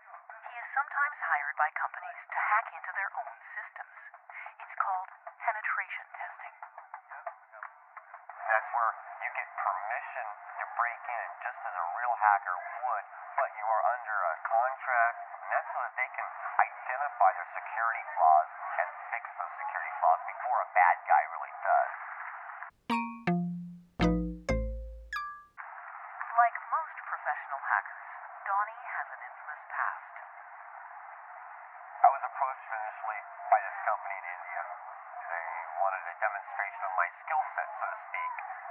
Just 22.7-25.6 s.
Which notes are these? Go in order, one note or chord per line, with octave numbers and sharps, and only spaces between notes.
A#3 A#5 C#6 D7 D#7
F3
A1 F3 D#4 B4
A1 C5
D6 G#6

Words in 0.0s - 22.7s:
He is sometimes hired by companies to hack into their own systems. It's called penetration testing. That's where you get permission to break in just as a real hacker would, but you are under a contract, and that's so that they can identify their security flaws and fix those security before a bad guy really does.